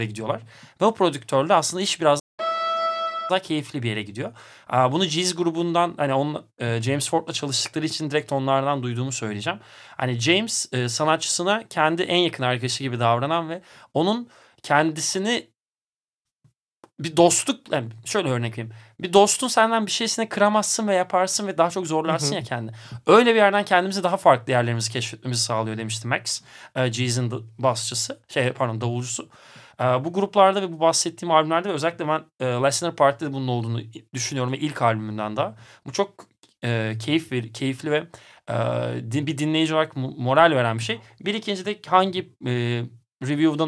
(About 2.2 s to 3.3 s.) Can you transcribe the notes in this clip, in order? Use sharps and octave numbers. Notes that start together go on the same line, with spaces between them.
E5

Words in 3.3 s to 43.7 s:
daha keyifli bir yere gidiyor. Bunu Jeez grubundan hani on, e, James Ford'la çalıştıkları için direkt onlardan duyduğumu söyleyeceğim. Hani James e, sanatçısına kendi en yakın arkadaşı gibi davranan ve onun kendisini bir dostluk yani şöyle örnek vereyim. Bir dostun senden bir şeysine kıramazsın ve yaparsın ve daha çok zorlarsın Hı hı. ya kendini. Öyle bir yerden kendimizi daha farklı yerlerimizi keşfetmemizi sağlıyor demişti Max. Jeez'in basçısı. Şey pardon davulcusu. E, bu gruplarda ve bu bahsettiğim albümlerde özellikle ben e, Listener Party'de bunun olduğunu düşünüyorum ve ilk albümünden daha. Bu çok e, keyif ver, keyifli ve e, bir dinleyici olarak mo- moral veren bir şey. Bir ikinci de hangi review'dan